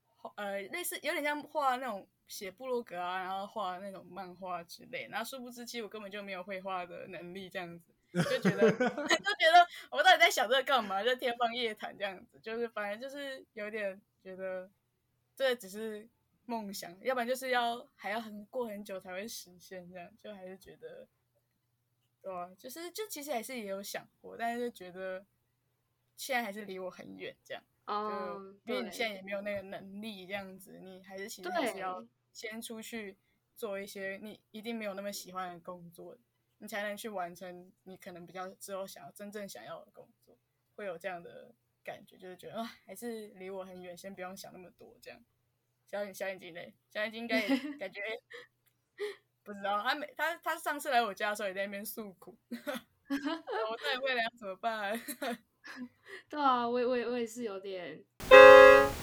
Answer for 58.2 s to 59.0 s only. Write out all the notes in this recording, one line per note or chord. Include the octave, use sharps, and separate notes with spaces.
C#4 G#4 C5